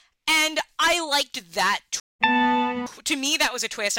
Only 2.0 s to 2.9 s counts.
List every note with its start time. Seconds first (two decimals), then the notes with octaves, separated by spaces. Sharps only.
2.24 B3 A5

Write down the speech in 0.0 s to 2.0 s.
And I liked that.